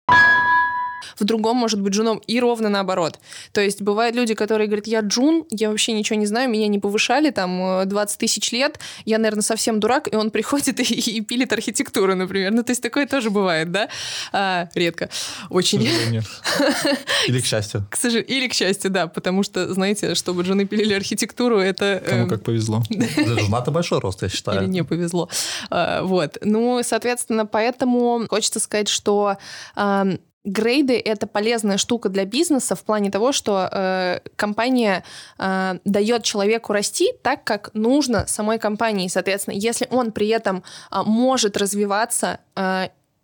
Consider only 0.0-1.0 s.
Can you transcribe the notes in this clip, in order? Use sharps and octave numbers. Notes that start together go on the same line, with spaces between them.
B5 G#6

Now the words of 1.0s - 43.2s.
в другом может быть джуном, и ровно наоборот. То есть бывают люди, которые говорят, я джун, я вообще ничего не знаю, меня не повышали, там 20 тысяч лет, я, наверное, совсем дурак, и он приходит и, и пилит архитектуру, например. Ну, то есть такое тоже бывает, да? А, редко. Очень. Или к счастью. К сожалению. Или к счастью, да, потому что, знаете, чтобы жены пилили архитектуру, это... Кому эм, как повезло. Жена-то большой рост, я считаю. Или не повезло. А, вот. Ну, соответственно, поэтому хочется сказать, что Грейды— это полезная штука для бизнеса в плане того, что э, компания э, дает человеку расти так, как нужно самой компании. Соответственно, если он при этом э, может развиваться э,